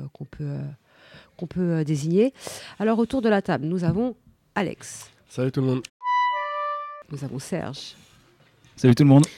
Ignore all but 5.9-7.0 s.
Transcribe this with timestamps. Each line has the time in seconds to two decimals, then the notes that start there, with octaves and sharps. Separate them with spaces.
6.04 B5
6.33 D5